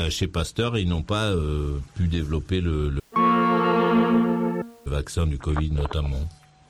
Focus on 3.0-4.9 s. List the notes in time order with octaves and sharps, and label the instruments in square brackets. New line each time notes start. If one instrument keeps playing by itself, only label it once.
[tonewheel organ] F3 A4 [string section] A#3 [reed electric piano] C#6